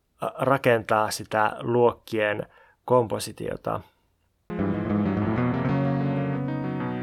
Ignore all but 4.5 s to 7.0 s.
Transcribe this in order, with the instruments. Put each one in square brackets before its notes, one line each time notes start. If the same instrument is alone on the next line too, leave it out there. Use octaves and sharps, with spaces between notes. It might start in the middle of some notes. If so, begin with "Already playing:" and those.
Already playing: [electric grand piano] F3 G#3
[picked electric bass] G2 [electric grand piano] E3
[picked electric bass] G#2 [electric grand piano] G#3
[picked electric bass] A2
[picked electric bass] G#2 [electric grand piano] E3
[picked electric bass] G2 [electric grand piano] F#3
[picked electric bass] G#2
[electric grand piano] F2
[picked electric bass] A2
[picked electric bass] B2 [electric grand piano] F#3
[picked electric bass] C3 [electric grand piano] A#3
[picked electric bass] C3
[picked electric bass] C#3 [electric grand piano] F#3
[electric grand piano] A#3
D3
A#3
B3
D#4
F#3
B2